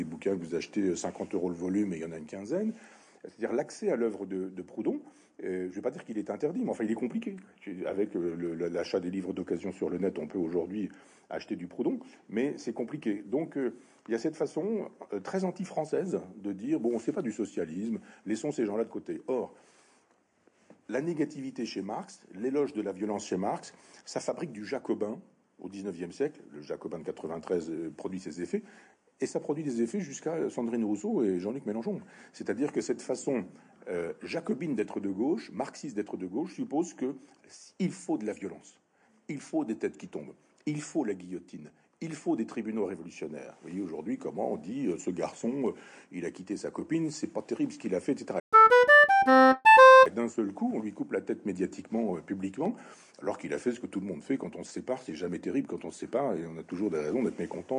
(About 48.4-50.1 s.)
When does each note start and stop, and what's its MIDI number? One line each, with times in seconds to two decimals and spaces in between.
48.53 48.66 69
48.71 48.83 71
48.88 49.03 74
49.09 49.22 79
49.27 49.51 60
49.66 49.76 81
49.78 50.03 72